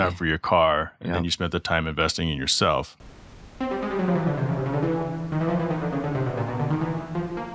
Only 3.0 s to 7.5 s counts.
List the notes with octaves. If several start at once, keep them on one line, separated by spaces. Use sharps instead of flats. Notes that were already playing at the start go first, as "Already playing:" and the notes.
C4
G3
G#3
G3
F#3
F3
E3
D3
C3
C#3
C3
C#3
D3
E3
D#3
E3
F3
E3
D#3
D3
C#3
D3
C3
B2
A#2
B2
D3
D#3
E3
F3
A#3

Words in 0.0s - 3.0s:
Not for your car. And yep. then you spent the time investing in yourself.